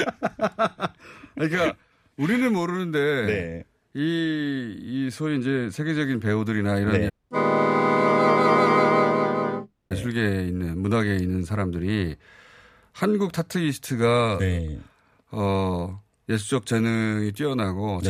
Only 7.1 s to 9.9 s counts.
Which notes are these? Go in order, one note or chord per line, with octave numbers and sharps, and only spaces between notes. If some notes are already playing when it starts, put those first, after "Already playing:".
A#2 D#3 G3 G#3 B3